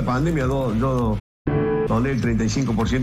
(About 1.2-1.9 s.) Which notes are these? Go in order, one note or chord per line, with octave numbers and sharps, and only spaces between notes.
A2 D3 E3 A3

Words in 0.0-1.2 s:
la pandemia yo, yo